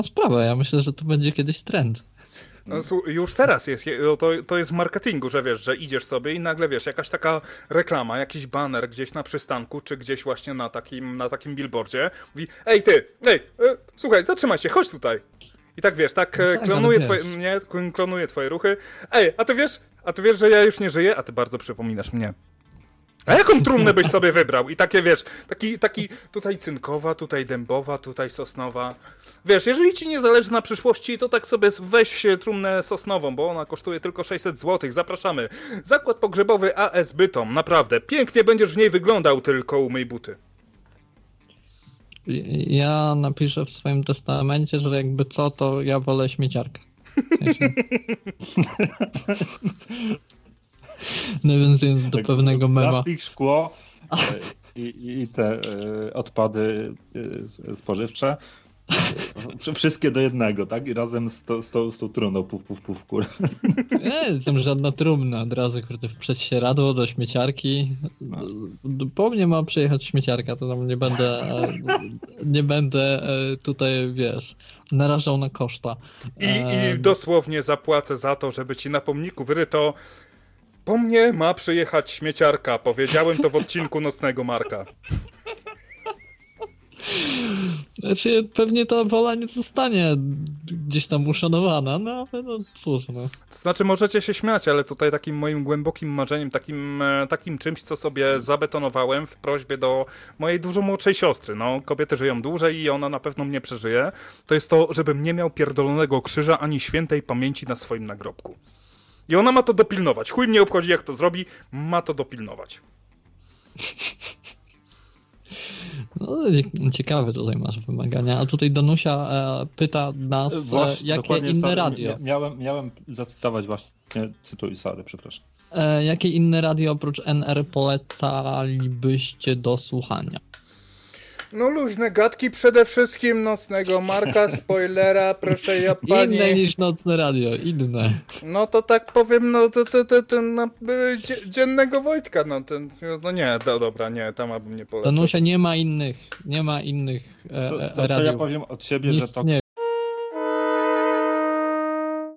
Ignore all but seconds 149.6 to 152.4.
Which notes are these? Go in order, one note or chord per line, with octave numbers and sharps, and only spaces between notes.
A#4
D#4 A4 B4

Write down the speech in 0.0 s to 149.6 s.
sprawa, ja myślę, że to będzie kiedyś trend. No, już teraz jest, to, to jest w marketingu, że wiesz, że idziesz sobie i nagle wiesz, jakaś taka reklama, jakiś banner gdzieś na przystanku, czy gdzieś właśnie na takim, na takim billboardzie, mówi, ej ty, ej, e, słuchaj, zatrzymaj się, chodź tutaj. I tak wiesz, tak, no tak klonuje, twoje, nie, klonuje twoje ruchy. Ej, a ty wiesz, a ty wiesz, że ja już nie żyję, a ty bardzo przypominasz mnie. A jaką trumnę byś sobie wybrał? I takie, wiesz, taki, taki tutaj cynkowa, tutaj dębowa, tutaj sosnowa. Wiesz, jeżeli ci nie zależy na przyszłości, to tak sobie weź trumnę sosnową, bo ona kosztuje tylko 600 zł. Zapraszamy. Zakład pogrzebowy AS Bytom. Naprawdę, pięknie będziesz w niej wyglądał, tylko umyj buty. Ja napiszę w swoim testamencie, że jakby co, to ja wolę śmieciarkę. Nawiązując do tak, pewnego mema. Plastik, szkło e, i, i te y, odpady y, spożywcze Wszystkie do jednego, tak? I razem z, to, z, to, z tą trumną, puf, puf, puf, kur. Nie, tam żadna trumna, od razu kurde, w przedsieradło do śmieciarki. No. Po mnie ma przyjechać śmieciarka, to tam nie będę, nie będę tutaj, wiesz, narażał na koszta. I, I dosłownie zapłacę za to, żeby ci na pomniku wyryto po mnie ma przyjechać śmieciarka. Powiedziałem to w odcinku Nocnego Marka. Znaczy, pewnie ta wola nie zostanie gdzieś tam uszanowana, no ale no cóż, no. Znaczy, możecie się śmiać, ale tutaj takim moim głębokim marzeniem, takim, e, takim czymś, co sobie zabetonowałem w prośbie do mojej dużo młodszej siostry, no, kobiety żyją dłużej i ona na pewno mnie przeżyje, to jest to, żebym nie miał pierdolonego krzyża ani świętej pamięci na swoim nagrobku. I ona ma to dopilnować. Chuj mnie obchodzi, jak to zrobi, ma to dopilnować. No, ciekawe tutaj masz wymagania. A tutaj Danusia e, pyta nas, e, właśnie, jakie inne sorry, radio. Miałem, miałem zacytować właśnie, cytuj, sorry, przepraszam. E, jakie inne radio oprócz NR polecalibyście do słuchania? No luźne gadki przede wszystkim nocnego Marka, spoilera, proszę ja pani. Inne niż nocne radio, inne. No to tak powiem, no to, to, to, to no, dziennego Wojtka, no, ten, no nie, do, dobra, nie, tam abym nie polecał. Danusia, nie ma innych, nie ma innych e, to, to, to, ja powiem od siebie, że Tok,